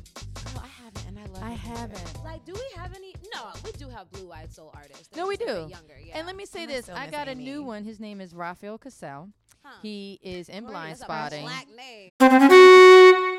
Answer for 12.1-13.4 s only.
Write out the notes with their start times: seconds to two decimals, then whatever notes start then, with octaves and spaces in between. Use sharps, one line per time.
12.20 C4
12.30 C4
12.39 C#4
12.50 F#4